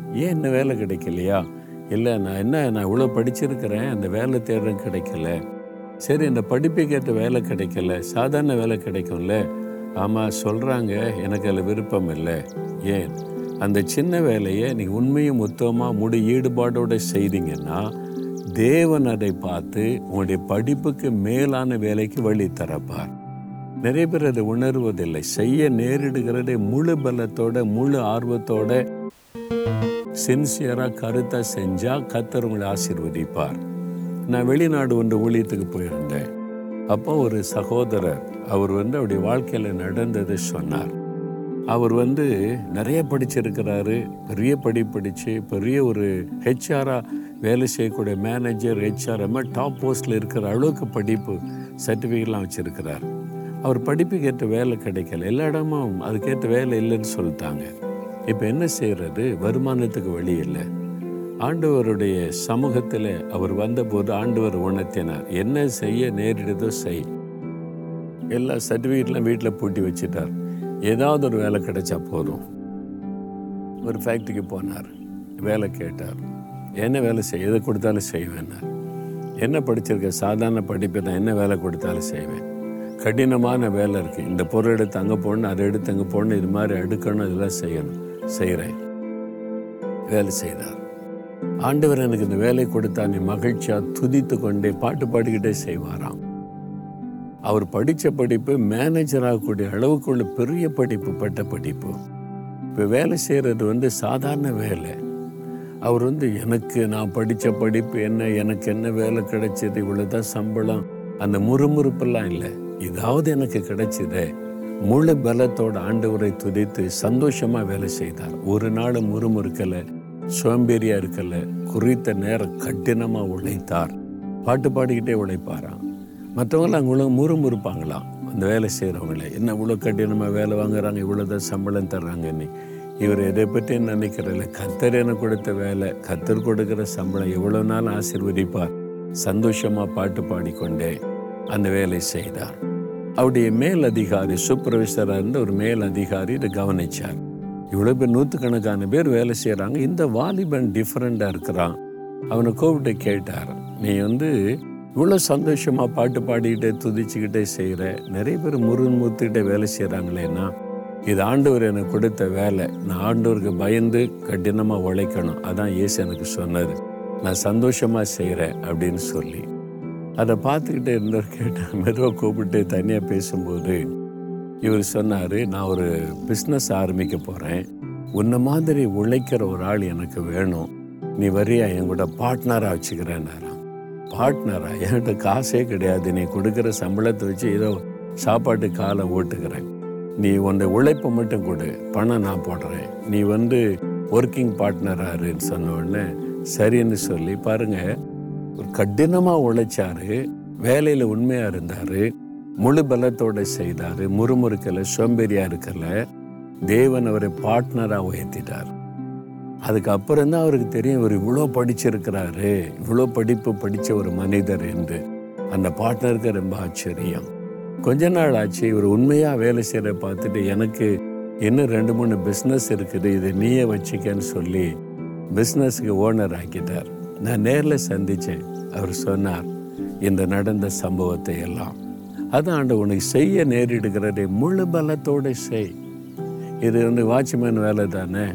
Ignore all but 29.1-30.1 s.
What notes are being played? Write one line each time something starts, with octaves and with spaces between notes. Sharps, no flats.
A#3
A#3
A2
A#3